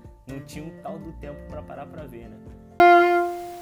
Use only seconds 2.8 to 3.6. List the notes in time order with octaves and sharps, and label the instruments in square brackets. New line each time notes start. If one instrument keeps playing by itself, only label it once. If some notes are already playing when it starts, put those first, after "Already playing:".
Already playing: [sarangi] F4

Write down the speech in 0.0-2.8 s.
não tinha um tal do tempo para parar para ver, né?